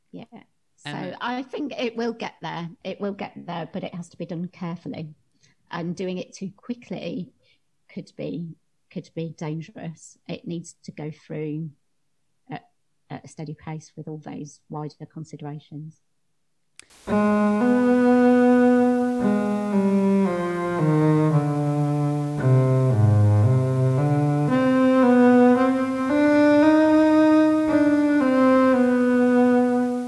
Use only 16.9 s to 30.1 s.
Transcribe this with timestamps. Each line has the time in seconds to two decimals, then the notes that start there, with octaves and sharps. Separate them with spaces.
17.08 G#3
17.61 B3
19.20 G#3
19.73 G3
20.26 F3
20.78 D#3
21.32 D3
22.37 C3
22.92 G#2
23.44 C3
23.97 D3
24.49 C4
25.02 B3
25.57 C4
26.09 D4
26.63 D#4
27.68 D4
28.20 C4
28.74 B3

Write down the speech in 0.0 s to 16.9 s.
Yeah. So um, I think it will get there. It will get there, but it has to be done carefully. And doing it too quickly could be could be dangerous. It needs to go through at, at a steady pace with all those wider considerations.